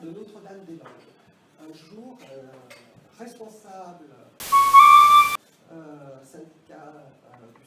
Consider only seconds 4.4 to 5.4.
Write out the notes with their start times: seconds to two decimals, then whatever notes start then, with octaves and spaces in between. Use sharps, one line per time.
4.52 C#6
4.73 C#6
4.80 D6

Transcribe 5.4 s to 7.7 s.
euh, syndicat, du